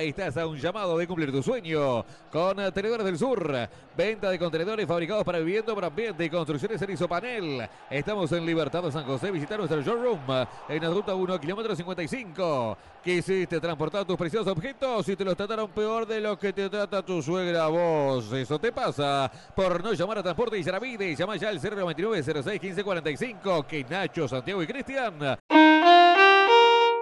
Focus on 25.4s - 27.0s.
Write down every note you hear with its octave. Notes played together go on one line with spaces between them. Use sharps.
D#4
F4
G4
A#4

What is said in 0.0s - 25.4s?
Estás a un llamado de cumplir tu sueño. Con Tenedores del Sur. Venta de contenedores fabricados para vivienda, para ambiente y construcciones en Isopanel. Estamos en Libertad de San José. Visita nuestro showroom en la ruta 1, kilómetro 55. Quisiste transportar tus preciosos objetos y te los trataron peor de lo que te trata tu suegra a vos. Eso te pasa por no llamar a Transporte y Yaravide. Llama ya al 099 06 15 45 que Nacho, Santiago y Cristian